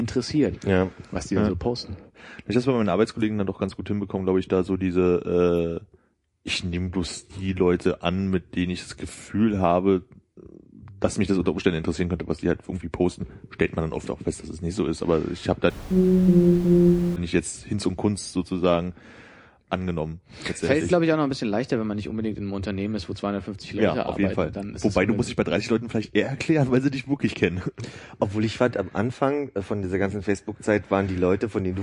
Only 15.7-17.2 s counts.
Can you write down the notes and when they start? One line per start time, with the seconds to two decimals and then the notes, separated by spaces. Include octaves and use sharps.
15.91 F#3
16.27 F3
16.64 F3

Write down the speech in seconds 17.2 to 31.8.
nicht jetzt Hinz und Kunst sozusagen angenommen. Fällt, glaube ich, auch noch ein bisschen leichter, wenn man nicht unbedingt in einem Unternehmen ist, wo 250 Leute ja, arbeiten. auf jeden Fall. Dann ist Wobei du musst dich bei 30 Leuten vielleicht eher erklären, weil sie dich wirklich kennen. Obwohl ich fand, am Anfang von dieser ganzen Facebook-Zeit waren die Leute, von denen du